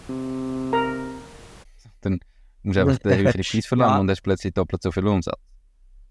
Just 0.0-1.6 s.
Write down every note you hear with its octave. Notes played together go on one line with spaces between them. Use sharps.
C3
A#4 A#5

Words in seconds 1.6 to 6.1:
Dann musst du einfach den höheren Preis verlangen Ja. und hast plötzlich doppelt so viel Umsatz.